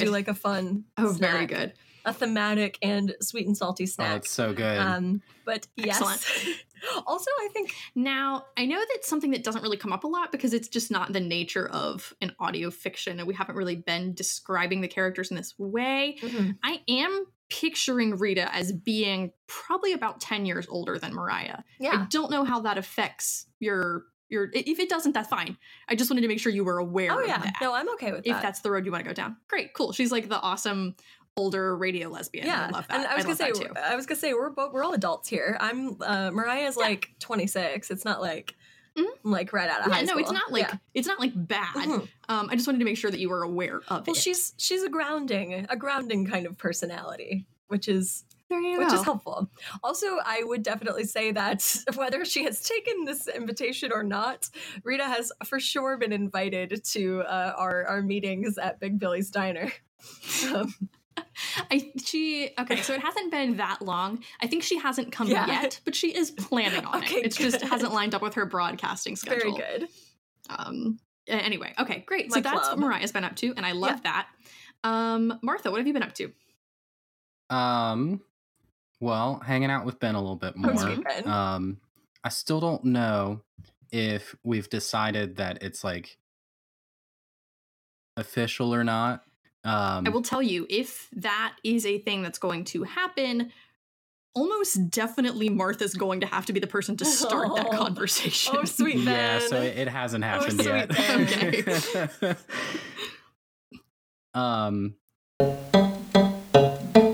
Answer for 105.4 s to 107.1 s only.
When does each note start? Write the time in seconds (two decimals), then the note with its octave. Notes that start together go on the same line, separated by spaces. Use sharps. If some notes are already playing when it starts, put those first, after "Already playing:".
Already playing: C#3 C#4
105.74 G3
106.15 G3
106.55 C#3
106.95 A3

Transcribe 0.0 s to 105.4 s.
do like a fun, oh, very good. a thematic and sweet and salty Oh, snack. it's so good. um, but yes. Excellent. also, I think Now, I know that's something that doesn't really come up a lot because it's just not the nature of an audio fiction, and we haven't really been describing the characters in this way. I am picturing Rita as being probably about 10 years older than Moriah. Yeah. I don't know how that affects your your if it doesn't that's fine. I just wanted to make sure you were aware oh of yeah, that. no, I'm okay with if that. If that's the road you want to go down. Great, cool. She's like the awesome older radio lesbian. yeah, I love that. and I was gonna say. I was gonna say, we're both we're all adults here. I'm uh, Moriah's like 26. It's not like Mhm. like right out of Yeah, high no, school. it's not like Yeah. it's not like bad. Mhm. Um, I just wanted to make sure that you were aware of Well, it. she's she's a grounding, a grounding kind of personality, which is which go. is helpful. Also, I would definitely say that whether she has taken this invitation or not, Rita has for sure been invited to uh, our our meetings at Big Billy's Diner. Um, I she okay, so it hasn't been that long. I think she hasn't come Yeah. yet, but she is planning on Okay, it. It's just hasn't lined up with her broadcasting schedule. very good. Um anyway, okay, great. My so that's club. what Moriah's been up to, and I love that. Um, Martha, what have you been up to? Um, well, hanging out with Ben a little bit more. Um, I still don't know if we've decided that it's like official or not. Um, I will tell you, if that is a thing that's going to happen, almost definitely Martha's going to have to be the person to start that Oh. conversation. Oh, sweet yeah, so it, it hasn't happened sweet yet. um,